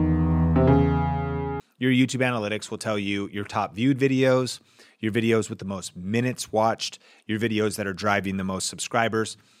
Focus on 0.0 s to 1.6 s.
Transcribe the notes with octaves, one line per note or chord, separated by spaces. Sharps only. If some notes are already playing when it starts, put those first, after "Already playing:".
Already playing: E2 D#3
C3
C#3